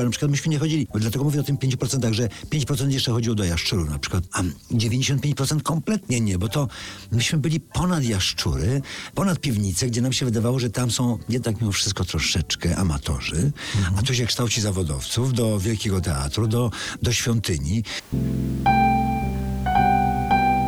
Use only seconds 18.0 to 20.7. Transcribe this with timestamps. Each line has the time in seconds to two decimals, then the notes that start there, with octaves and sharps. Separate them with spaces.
18.12 C2 C3 F3 A3
18.66 C2 C3 F3 A3 G5
19.21 C2 B2 G3
19.66 F#5
19.75 C2 B2 G3 G5
20.30 C2 B2 G3 G5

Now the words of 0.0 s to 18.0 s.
Na przykład myśmy nie chodzili, dlatego mówię o tym 5%, że 5% jeszcze chodziło do jaszczurów na przykład, a 95% kompletnie nie, bo to myśmy byli ponad jaszczury, ponad piwnice, gdzie nam się wydawało, że tam są jednak mimo wszystko troszeczkę amatorzy. A tu się kształci zawodowców do Wielkiego Teatru, do, do świątyni.